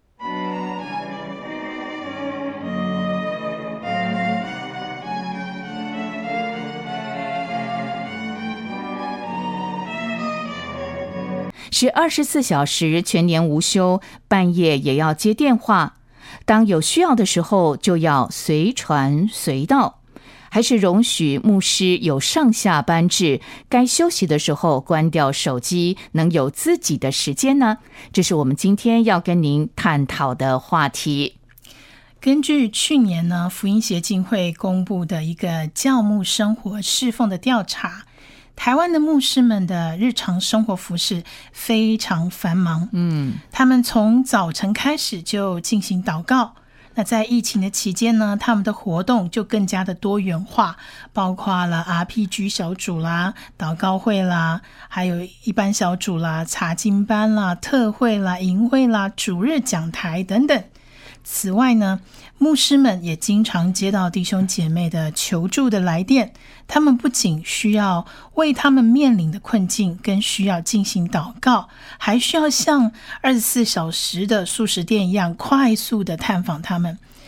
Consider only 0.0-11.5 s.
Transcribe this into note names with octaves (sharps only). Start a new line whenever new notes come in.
B2 F#3 B3 D4 B5
A#5
C#3 E3 G3 G#5
D5
B2 G#3 C4 D#4
G2 D#3 G#3 C#4
F#2 D3 F#3 A#3 D#5
D2 C#3 E3 A3
A2 F#3 A3 C4 F5
F5
C3 D#3 G3 F#5
F#5
D2 C#3 F#3 G#5
G5
C#3 F3 A3 D4 F#5
E5
D2 D3 F3 A#3 F5
F#5
C#3 F3 A3 F#5
F5
C3 F3 A3 C#4
G2 E3 A3 F#5
G5
B2 G3 B3 D4 G5
G#5
G2 D3 F#3 B3 D#4 A#5
C3 F3 A#3 E5
D#5
E2 C3 F3 G#3 D5
C#5
G2 D3 F#3 B3 C#5